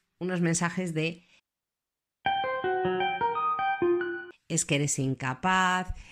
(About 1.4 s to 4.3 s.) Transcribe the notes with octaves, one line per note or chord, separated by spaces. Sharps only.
G5
C5
F#4
F#3
G5
A#4
D#6
G5
F4
F#6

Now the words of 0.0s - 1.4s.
unos mensajes de